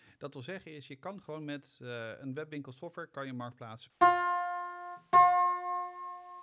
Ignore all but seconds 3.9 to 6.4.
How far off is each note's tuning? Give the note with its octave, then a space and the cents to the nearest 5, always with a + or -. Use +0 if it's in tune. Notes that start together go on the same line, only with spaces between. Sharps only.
F4 +20
F4 +40